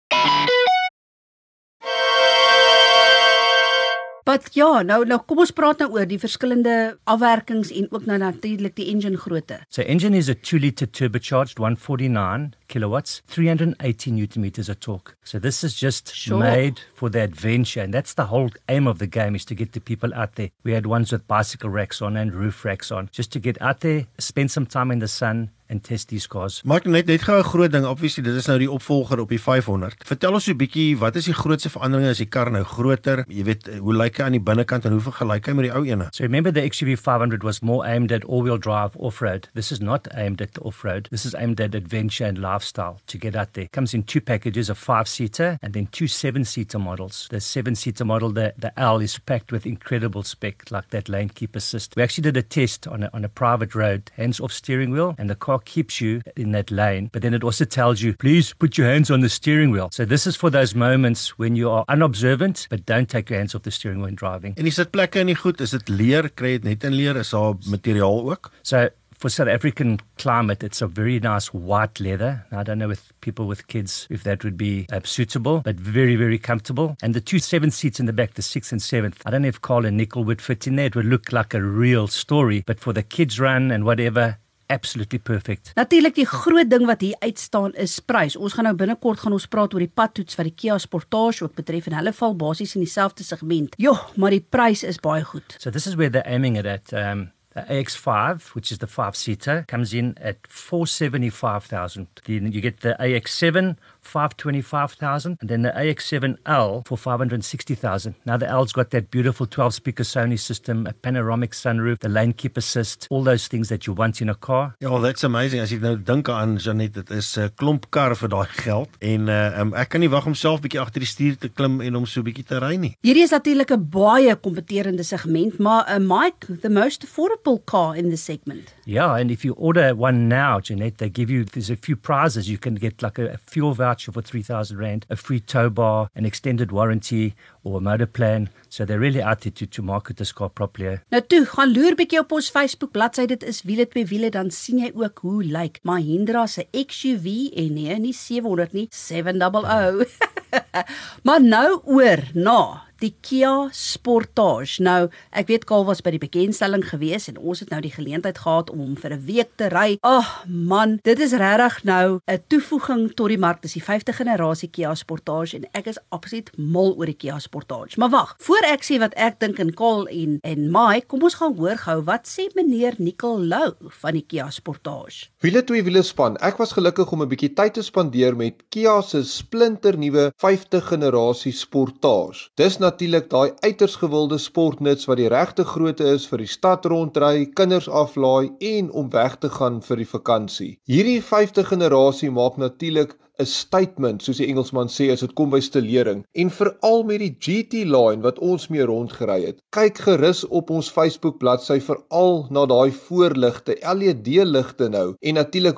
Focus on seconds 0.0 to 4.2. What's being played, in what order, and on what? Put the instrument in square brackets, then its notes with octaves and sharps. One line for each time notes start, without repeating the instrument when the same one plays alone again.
[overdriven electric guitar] D#5 B5
D3 B5
B4
F#5
[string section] A#4 C5 E5 F5 C#6 G6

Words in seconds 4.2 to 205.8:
But ja, nou, nou kom ons praat nou oor die verskillende afwerkings en ook nou natuurlik die engine grootte. So, engine is a 2 liter turbo turbocharged 149 kilowatts, 380 newton meters of torque. So this is just sure. made for the adventure, and that's the whole aim of the game is to get the people out there. We had ones with bicycle racks on and roof racks on, just to get out there, spend some time in the sun, en test these cars. Maak net net gou 'n groot ding. Obviously, dit is nou die opvolger op die 500. Vertel ons so 'n bietjie, wat is die grootste veranderinge as die kar nou groter? Jy weet, hoe lyk hy aan die binnekant en hoe vergelyk hy met die ou ene? So remember the XUV 500 was more aimed at all-wheel drive off-road. This is not aimed at off-road. This is aimed at adventure and lifestyle to get out there. Comes in two packages, a 5-seater and then two 7-seater models. The 7-seater model, the the L is packed with incredible spec like that lane keep assist. We actually did a test on a on a private road, hands-off steering wheel and the car keeps you in that lane, but then it also tells you, please put your hands on the steering wheel. So this is for those moments when you are unobservant, but don't take your hands off the steering wheel when driving. En is dit plekke in die goed? Is dit leer? Kry dit net in leer? Is daar materiaal ook? So for South African climate, it's a very nice white leather. Now, I don't know with people with kids if that would be uh, suitable, but very, very comfortable. And the two seven seats in the back, the sixth and seventh, I don't know if Carl and Nickel would fit in there. It would look like a real story, but for the kids' run and whatever, absolutely perfect. Natuurlik die groot ding wat hier uitstaan is prys. Ons gaan nou binnekort gaan ons praat oor die padtoets wat die Kia Sportage ook betref en hulle val basies in dieselfde segment. Jo, maar die prys is baie goed. So this is where they're aiming it at um the AX5, which is the five seater, comes in at 475,000. Then you get the AX7 525,000 and then the AX7L for 560,000. Now the L's got that beautiful 12 speaker Sony system, a panoramic sunroof, the lane keep assist, all those things that you want in a car. Ja, well, that's amazing. As jy nou dink aan Janet, dit is 'n uh, klomp kar vir daai geld en uh, um, ek kan nie wag om self bietjie agter die stuur te klim en om so bietjie te ry nie. Hierdie is natuurlik 'n baie kompeterende segment, maar 'n uh, Mike, the most affordable car in the segment. Yeah, and if you order one now, Janet, they give you there's a few prizes. You can get like a, a fuel voucher for 3000 rand, a free tow bar, an extended warranty or a motor plan. So they're really out there to to market this car properly. Nou toe, gaan loer bietjie op ons Facebook bladsy. Dit is wiele twee wiele dan sien jy ook hoe lyk like Mahindra se XUV en nee, nie 700 nie, 700. maar nou oor na die Kia Sportage. Nou, ek weet Kaal was by die bekendstelling gewees en ons het nou die geleentheid gehad om hom vir 'n week te ry. Ag oh, man, dit is regtig nou 'n toevoeging tot die mark. Dis die 5de generasie Kia Sportage en ek is absoluut mal oor die Kia Sportage. Maar wag, voor ek sê wat ek dink en Kaal en en Mai, kom ons gaan hoor gou wat sê meneer Nicol Lou van die Kia Sportage. Wiele twee wiele span. Ek was gelukkig om 'n bietjie tyd te spandeer met Kia se splinternuwe 5de generasie Sportage. Dis natuurlik daai uiters gewilde sportnuts wat die regte grootte is vir die stad rondry, kinders aflaai en om weg te gaan vir die vakansie. Hierdie 5de generasie maak natuurlik 'n statement soos die Engelsman sê as dit kom by stelering en veral met die GT line wat ons mee rondgery het. Kyk gerus op ons Facebook bladsy veral na daai voorligte, LED ligte nou en natuurlik